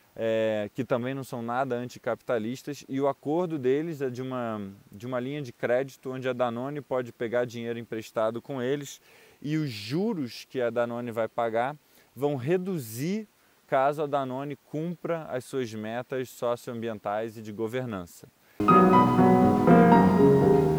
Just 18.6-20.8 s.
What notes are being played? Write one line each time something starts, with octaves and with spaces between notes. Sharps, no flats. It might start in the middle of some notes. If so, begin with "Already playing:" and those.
Already playing: G#2
F#3 B3 D#6
B2 B5
F#3 B3
G#2
F3 A#3
F#2 A#5
C#3 G#3
D#2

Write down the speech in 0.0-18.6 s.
é, que também não são nada anticapitalistas, e o acordo deles é de uma, de uma linha de crédito onde a Danone pode pegar dinheiro emprestado com eles e os juros que a Danone vai pagar vão reduzir caso a Danone cumpra as suas metas socioambientais e de governança.